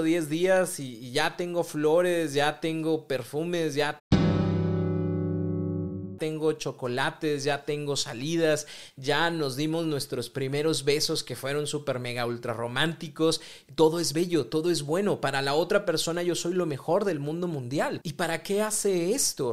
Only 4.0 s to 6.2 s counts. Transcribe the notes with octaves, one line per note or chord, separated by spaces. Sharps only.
G2 E3 F#3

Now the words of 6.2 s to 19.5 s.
tengo chocolates, ya tengo salidas, ya nos dimos nuestros primeros besos que fueron súper mega ultra románticos. Todo es bello, todo es bueno. Para la otra persona yo soy lo mejor del mundo mundial. ¿Y para qué hace esto?